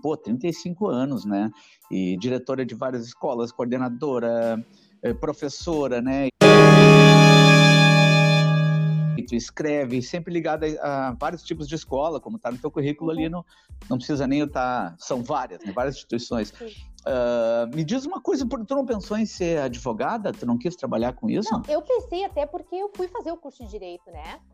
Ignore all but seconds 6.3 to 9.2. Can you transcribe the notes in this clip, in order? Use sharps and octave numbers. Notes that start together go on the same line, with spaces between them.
D#3 G3 G#3 C#4 F#4 D5 G#5